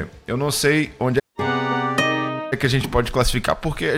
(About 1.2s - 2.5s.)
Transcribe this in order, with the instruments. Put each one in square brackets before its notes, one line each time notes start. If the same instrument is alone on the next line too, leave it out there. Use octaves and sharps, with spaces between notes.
[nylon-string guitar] C3 G#4 [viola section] B3 F#5 A#5 [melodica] G4 D5
[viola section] D#4 [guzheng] D#5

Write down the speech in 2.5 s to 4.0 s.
é que a gente pode classificar, porque a